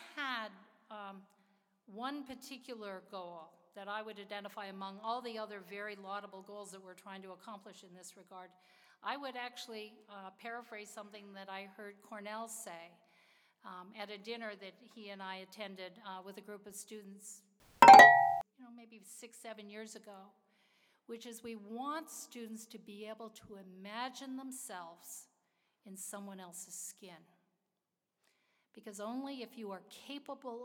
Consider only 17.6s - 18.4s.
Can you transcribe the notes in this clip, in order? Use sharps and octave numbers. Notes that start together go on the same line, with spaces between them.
A#5
G5
G#5
F5